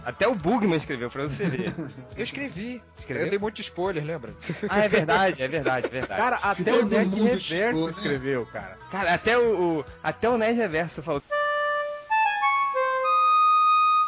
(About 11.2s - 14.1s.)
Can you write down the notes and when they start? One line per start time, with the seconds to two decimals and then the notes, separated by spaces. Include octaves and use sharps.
11.31 D5
12.11 A5
12.25 G#5
12.42 C#6
12.75 C5
13.04 D#6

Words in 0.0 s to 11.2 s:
Até o Bugman escreveu pra você ver. Eu escrevi. Escreveu? Eu dei um monte de spoiler, lembra? Ah, é verdade, é verdade, é verdade. Cara, até todo o Nerd Reverso né? escreveu, cara. Cara, até o, o- até o Nerd Reverso falou.